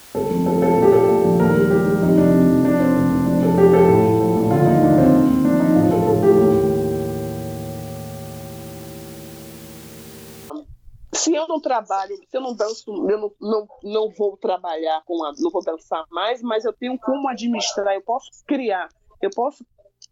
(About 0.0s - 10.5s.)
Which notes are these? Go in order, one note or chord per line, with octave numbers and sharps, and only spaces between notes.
G1 A4
F2
F3 A4
F3 A4
A#1 G4
A#2 A4
A#2
A#1
D#2 A#4
G3
G3 G4
G3
F2 D#4
F1 D4
C3
F1
F3 D4
F3 C4
F1
F1
F2 D4
F2 A4
F3 G4
F3 A4
A2
A2
F3
A#1
D3 F4
D#2 D#4
D#2 D4
D#2 C4
D#2
D#2
F3 D4
F3 D#4
A1 F4
A1 A4
A1 A4
A2 G4
D#2
D#2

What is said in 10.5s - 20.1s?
se eu não trabalho, se eu não danço, eu não, não, não vou trabalhar com a, não vou dançar mais, mas eu tenho como administrar, eu posso criar, eu posso